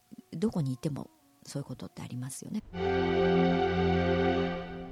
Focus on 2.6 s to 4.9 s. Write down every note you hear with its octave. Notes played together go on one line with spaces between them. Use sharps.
F2 F3 G4 F#5